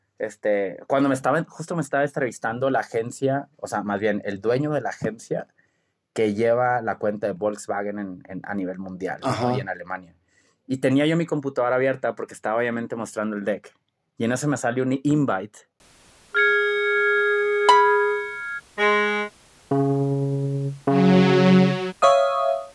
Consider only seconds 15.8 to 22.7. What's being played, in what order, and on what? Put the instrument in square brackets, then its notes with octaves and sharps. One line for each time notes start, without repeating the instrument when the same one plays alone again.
[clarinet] G#4 [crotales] F6 G#6 C#7
[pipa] B5
[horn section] G#3
[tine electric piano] C#3
[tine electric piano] C#3 [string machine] F#3
[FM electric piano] C#5 E5 F5 D#6